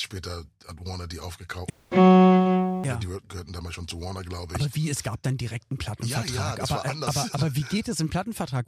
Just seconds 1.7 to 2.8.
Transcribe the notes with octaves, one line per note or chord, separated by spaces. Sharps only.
F#3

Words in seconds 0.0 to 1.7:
Später hat Warner die aufgekauft.